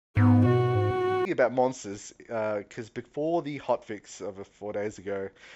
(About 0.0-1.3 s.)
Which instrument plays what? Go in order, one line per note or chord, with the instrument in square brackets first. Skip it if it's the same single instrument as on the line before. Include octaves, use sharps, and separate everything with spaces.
[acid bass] G#2 [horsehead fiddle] B3
[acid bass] B2 [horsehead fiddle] F#4
[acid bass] G#2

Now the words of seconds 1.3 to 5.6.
thing about monsters, because before the hotfix of a four days ago,